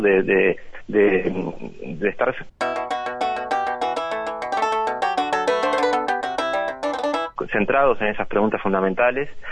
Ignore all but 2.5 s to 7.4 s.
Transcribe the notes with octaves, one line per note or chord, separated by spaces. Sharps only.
B2 E4
B2
B2 F#4
B2
A3 F#4
B2
B2 G4
B2
E3 F#4
E3 E4
A3
E3
B2
G4
A3
A4
A3
B2
F#3 G4
D3 F#4
F#3 A4
A3 B4
D3 C5
C5
D3 B4
B3 A4
B3 G4
C3 F#4
C3 E4
G3
C3
E3 D4
C4
B3
D4
E3 E4